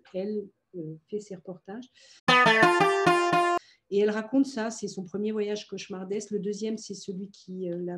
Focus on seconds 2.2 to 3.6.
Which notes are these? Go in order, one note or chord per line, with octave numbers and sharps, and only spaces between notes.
B3
A3
F4
G4
F4
F4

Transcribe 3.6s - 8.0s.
Et elle raconte ça, c'est son premier voyage cauchemardesque. Le deuxième, c'est celui qui euh, l'a